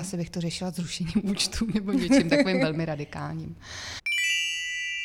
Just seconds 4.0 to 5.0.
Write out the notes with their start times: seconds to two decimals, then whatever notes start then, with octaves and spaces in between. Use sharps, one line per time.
4.06 D7
4.12 F#7
4.18 B6
4.24 E7
4.30 F7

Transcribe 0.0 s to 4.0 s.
asi bych to řešila zrušením účtu nebo něčím takovým velmi radikálním.